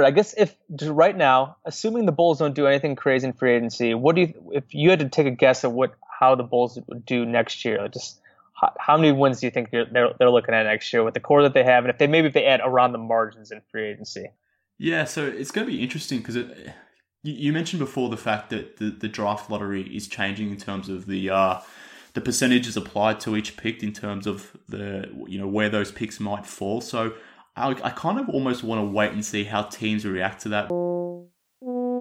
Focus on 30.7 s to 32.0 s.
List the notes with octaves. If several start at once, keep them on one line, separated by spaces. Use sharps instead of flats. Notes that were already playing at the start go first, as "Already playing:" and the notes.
Already playing: F3
B3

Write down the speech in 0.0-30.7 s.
I guess if right now, assuming the Bulls don't do anything crazy in free agency, what do you? If you had to take a guess at what how the Bulls would do next year, like just how, how many wins do you think they're, they're they're looking at next year with the core that they have, and if they maybe if they add around the margins in free agency? Yeah, so it's going to be interesting because it. You mentioned before the fact that the, the draft lottery is changing in terms of the uh, the percentages applied to each pick in terms of the you know where those picks might fall. So I, I kind of almost want to wait and see how teams react to that,